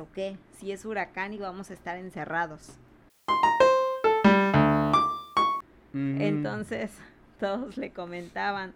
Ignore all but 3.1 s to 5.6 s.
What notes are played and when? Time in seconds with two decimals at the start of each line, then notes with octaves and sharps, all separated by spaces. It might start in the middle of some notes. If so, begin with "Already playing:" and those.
3.28 C6
3.43 A#5
3.60 C5
4.04 A4
4.24 G3
4.54 D2
4.93 D6
5.37 C#6